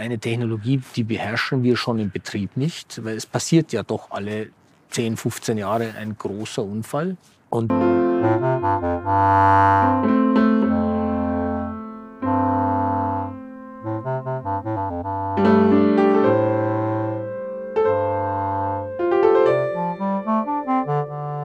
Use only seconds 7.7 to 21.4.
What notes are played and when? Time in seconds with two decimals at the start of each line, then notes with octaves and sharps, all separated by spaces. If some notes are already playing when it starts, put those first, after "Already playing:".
Already playing: G2 F3 A3 C4
7.81 F4
8.21 A2
8.41 C3
8.61 G2
8.81 F2
9.02 G2
9.82 C4
10.03 A3
10.08 C4
10.36 A3
10.62 F2 A3
12.22 G2 C4
13.84 A2
14.03 C3
14.24 C3
14.43 G2
14.64 A2
14.77 G2
14.90 F2
15.03 G2
15.37 G3
15.45 A3
15.71 D4
15.97 G4
16.15 A4
16.24 A2 C5
17.76 A4
17.85 G2 C5
18.99 F4
19.11 G4
19.23 A4
19.35 C5
19.46 C3 D5
19.73 F3
19.99 G3
20.26 A3
20.46 D4
20.66 C4
20.86 D3
21.06 D3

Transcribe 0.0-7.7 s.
eine Technologie, die beherrschen wir schon im Betrieb nicht, weil es passiert ja doch alle 10, 15 Jahre ein großer Unfall. Und